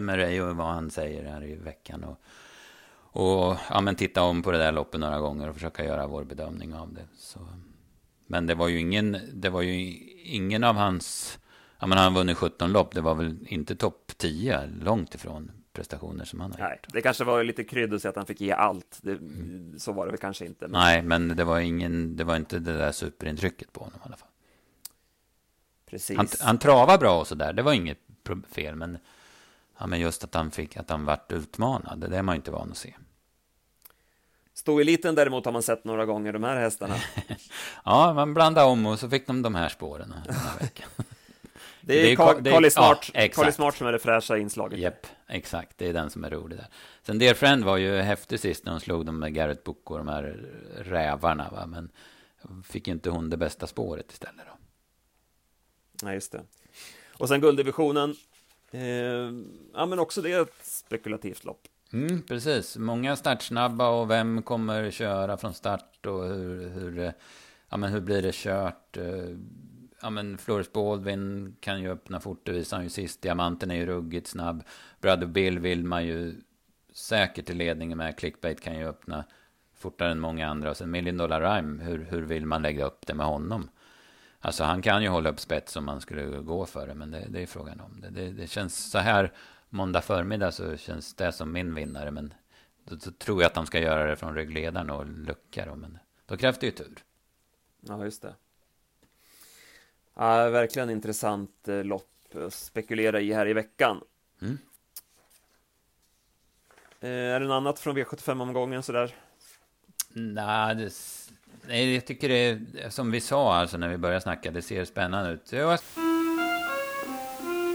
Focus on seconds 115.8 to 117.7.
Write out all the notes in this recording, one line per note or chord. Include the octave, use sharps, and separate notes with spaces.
E4
F5
C#5
C4
F4